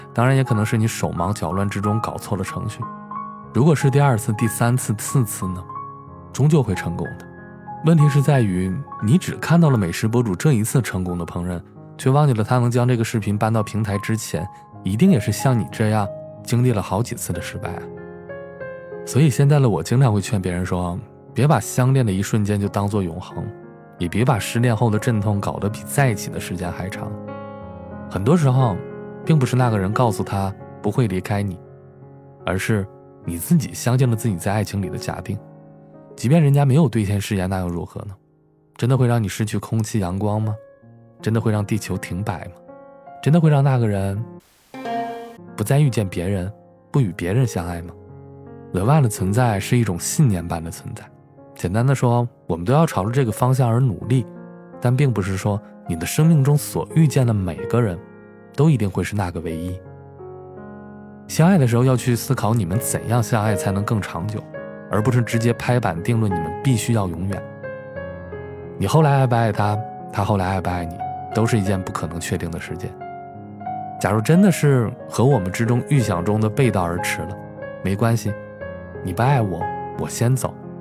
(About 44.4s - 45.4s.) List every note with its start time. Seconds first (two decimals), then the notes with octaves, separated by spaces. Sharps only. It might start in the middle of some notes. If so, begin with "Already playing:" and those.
44.74 C4
44.85 A#3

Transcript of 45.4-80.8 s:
不再遇见别人，不与别人相爱吗？额外的存在是一种信念般的存在。简单的说，我们都要朝着这个方向而努力，但并不是说你的生命中所遇见的每个人，都一定会是那个唯一。相爱的时候要去思考，你们怎样相爱才能更长久。而不是直接拍板定论，你们必须要永远。你后来爱不爱他，他后来爱不爱你，都是一件不可能确定的事件。假如真的是和我们之中预想中的背道而驰了，没关系，你不爱我，我先走，